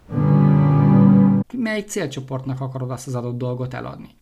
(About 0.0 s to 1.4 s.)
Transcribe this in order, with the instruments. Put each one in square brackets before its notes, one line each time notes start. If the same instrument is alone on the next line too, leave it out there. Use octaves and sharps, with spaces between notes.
[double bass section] F#2 A#2 D3 G3 B3 C#4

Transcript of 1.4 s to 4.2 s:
melyik célcsoportnak akarod azt az adott dolgot eladni.